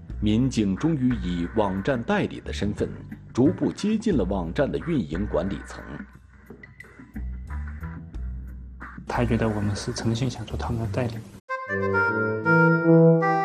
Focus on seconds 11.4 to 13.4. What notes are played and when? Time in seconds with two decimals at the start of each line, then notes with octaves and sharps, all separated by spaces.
11.49 C5
11.69 G2 D5
11.81 C5
11.94 A#4
12.07 A2
12.45 E3 A#4
12.83 E3
13.22 G4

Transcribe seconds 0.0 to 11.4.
民警终于以网站代理的身份，逐步接近了网站的运营管理层。他觉得我们是诚心想做他们的代理，